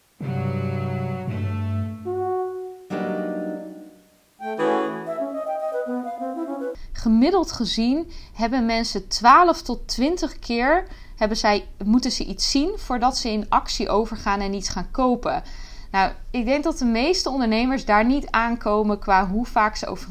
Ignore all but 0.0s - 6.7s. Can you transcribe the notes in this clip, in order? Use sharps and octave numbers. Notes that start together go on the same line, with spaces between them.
G2 C3 F#3
G2 A3
F#4
F#3 G3 A#3 D4 D#4 B4
A3 G5
E3 A3 C#4 F#4 G#4 B4
E5
C#4
D#5
G5
D#5
B4
B3
F5
C4
E4
C#4
B4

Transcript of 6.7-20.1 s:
Gemiddeld gezien hebben mensen 12 tot 20 keer hebben zij, moeten ze iets zien voordat ze in actie overgaan en iets gaan kopen. Nou, ik denk dat de meeste ondernemers daar niet aankomen qua hoe vaak ze over